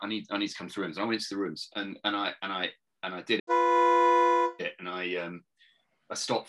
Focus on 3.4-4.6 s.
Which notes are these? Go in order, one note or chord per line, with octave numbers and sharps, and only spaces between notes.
F4 B4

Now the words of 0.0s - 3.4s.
I need I need to come to the rooms. And I went to the rooms and and I and I and I did